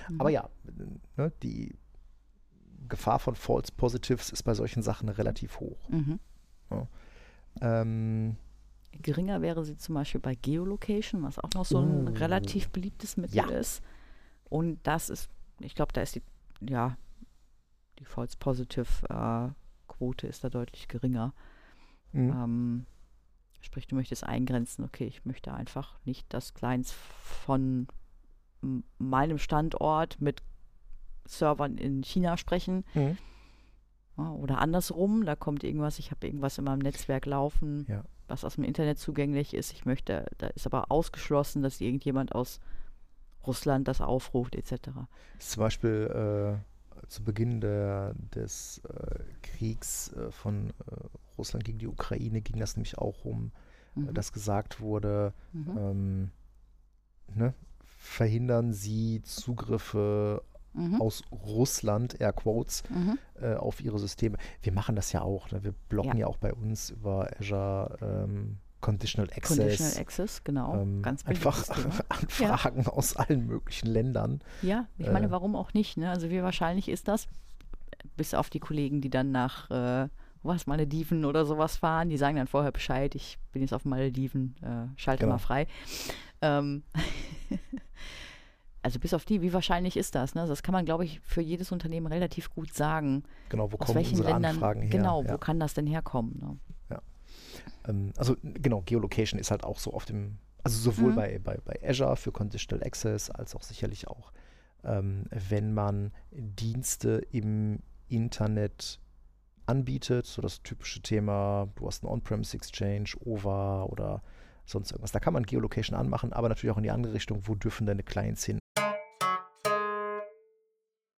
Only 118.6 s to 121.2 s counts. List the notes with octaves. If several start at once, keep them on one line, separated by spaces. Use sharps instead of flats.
G#3
F#3
G#3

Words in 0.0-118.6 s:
Mhm. Aber ja, ne, die Gefahr von False Positives ist bei solchen Sachen relativ hoch. Mhm. Ja. Ähm, Geringer wäre sie zum Beispiel bei Geolocation, was auch noch so ein uh, relativ beliebtes Mittel ja. ist. Und das ist, ich glaube, da ist die, ja, die False Positive äh, Quote ist da deutlich geringer. Mhm. Ähm, sprich, du möchtest eingrenzen, okay, ich möchte einfach nicht, dass Clients von meinem Standort mit Servern in China sprechen. Mhm. Oder andersrum, da kommt irgendwas, ich habe irgendwas in meinem Netzwerk laufen, ja. was aus dem Internet zugänglich ist. Ich möchte, da ist aber ausgeschlossen, dass irgendjemand aus Russland das aufruft, etc. Zum Beispiel äh, zu Beginn der, des äh, Kriegs äh, von äh, Russland gegen die Ukraine ging das nämlich auch um, äh, mhm. dass gesagt wurde, mhm. ähm, ne, verhindern sie Zugriffe mhm. aus Russland, Air Quotes, mhm. äh, auf ihre Systeme. Wir machen das ja auch. Ne? Wir blocken ja. ja. auch bei uns über Azure ähm, Conditional Access. Conditional Access, genau. Ähm, Ganz einfach Anfragen ja. aus allen möglichen Ländern. Ja, ich meine, äh, warum auch nicht? Ne? Also wie wahrscheinlich ist das, bis auf die Kollegen, die dann nach äh, was, Malediven oder sowas fahren, die sagen dann vorher Bescheid, ich bin jetzt auf Malediven, äh, schalte genau. mal frei. Ähm, also bis auf die, wie wahrscheinlich ist das? Ne? Das kann man, glaube ich, für jedes Unternehmen relativ gut sagen. Genau, wo kommen unsere Ländern, Anfragen her? Genau, ja. wo kann das denn herkommen? Ne? Ja. Ähm, also genau, Geolocation ist halt auch so auf dem, also sowohl mhm. bei, bei, bei Azure für Conditional Access als auch sicherlich auch, ähm, wenn man Dienste im Internet anbietet, so das typische Thema, du hast einen On-Premise Exchange, OVA oder sonst irgendwas. Da kann man Geolocation anmachen, aber natürlich auch in die andere Richtung, wo dürfen deine Clients hin?